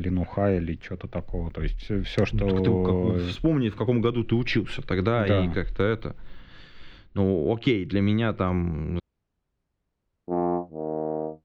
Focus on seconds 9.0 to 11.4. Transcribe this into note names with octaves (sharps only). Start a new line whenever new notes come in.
F2
D#2